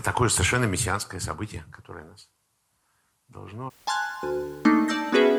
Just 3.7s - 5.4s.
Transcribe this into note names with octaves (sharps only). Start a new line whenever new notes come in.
G#5 A5 C6 F6 F#6 G#6
D2
A3 A#3 D4 D#4
D5 A5 E6 G6 A#6
B3 C#4 F#4 G#4 B4 E5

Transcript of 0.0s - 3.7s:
такое совершенно мессианское событие, которое нас должно